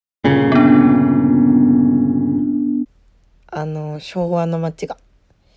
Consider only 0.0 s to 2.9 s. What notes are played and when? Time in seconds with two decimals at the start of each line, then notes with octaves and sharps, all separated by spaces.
0.24 G1 A#2 C#3
0.52 B3 D4